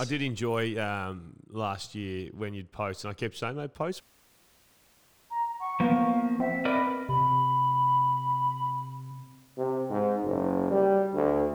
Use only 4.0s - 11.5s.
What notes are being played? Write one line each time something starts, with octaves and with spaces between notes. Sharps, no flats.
A#5
F#5 C#6
F3 A#3 B3 F5
C4 E5 F#5
A#4 B4 D5 D#5 B5
C3 B5
C3
G#2
F#1
G3
D2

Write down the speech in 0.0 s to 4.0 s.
I did enjoy um, last year when you'd post, and I kept saying, mate, post